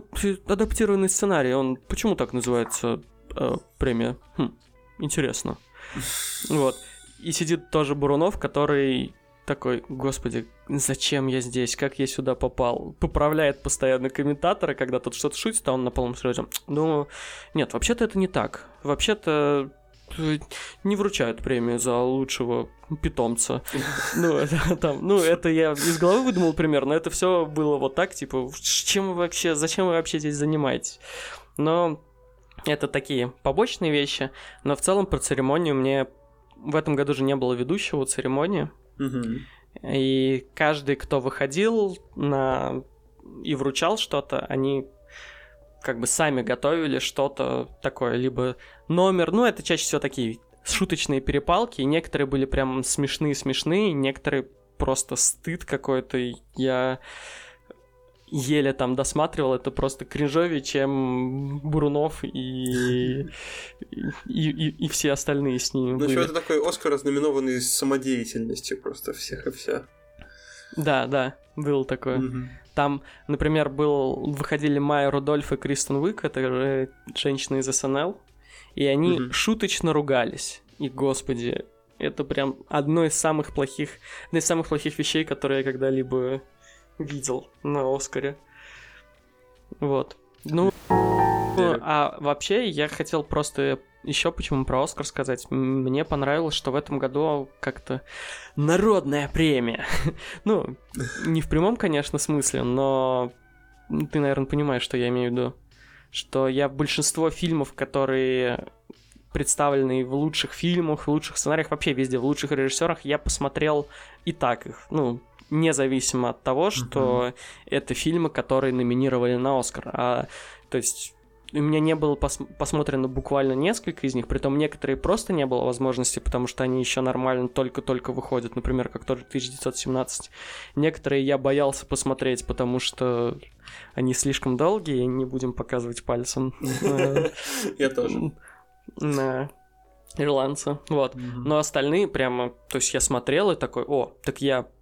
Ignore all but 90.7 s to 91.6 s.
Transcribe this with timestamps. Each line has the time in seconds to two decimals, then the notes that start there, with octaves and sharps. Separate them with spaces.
90.90 A1 A2 F#3 A3 G#5 A#5
91.12 A#5
91.18 G5 A5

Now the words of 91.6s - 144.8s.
Верю. а вообще я хотел просто еще почему про Оскар сказать. Мне понравилось, что в этом году как-то народная премия. ну, не в прямом, конечно, смысле, но ты, наверное, понимаешь, что я имею в виду. Что я большинство фильмов, которые представлены в лучших фильмах, в лучших сценариях, вообще везде, в лучших режиссерах, я посмотрел и так их. Ну, независимо от того, что это фильмы, которые номинировали на Оскар. А, то есть у меня не было пос- посмотрено буквально несколько из них, притом некоторые просто не было возможности, потому что они еще нормально только-только выходят, например, как тот же 1917. Некоторые я боялся посмотреть, потому что они слишком долгие, не будем показывать пальцем. Я тоже. На ирландца, вот. Но остальные прямо, то есть я смотрел и такой, о, так я